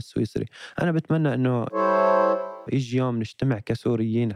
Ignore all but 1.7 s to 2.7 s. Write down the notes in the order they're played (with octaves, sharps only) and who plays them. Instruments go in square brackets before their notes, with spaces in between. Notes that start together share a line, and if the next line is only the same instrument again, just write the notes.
[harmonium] G3 E4 A4 C5 C#5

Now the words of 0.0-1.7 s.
السويسري. أنا بتمنى أنه